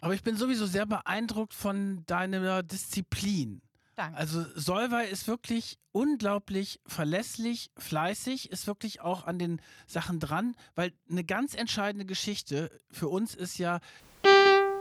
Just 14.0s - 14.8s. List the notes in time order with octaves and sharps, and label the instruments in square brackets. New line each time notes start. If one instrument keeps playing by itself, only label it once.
[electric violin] G4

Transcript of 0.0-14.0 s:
Aber ich bin sowieso sehr beeindruckt von deiner Disziplin. Danke. Also Solvay ist wirklich unglaublich verlässlich, fleißig, ist wirklich auch an den Sachen dran, weil eine ganz entscheidende Geschichte für uns ist ja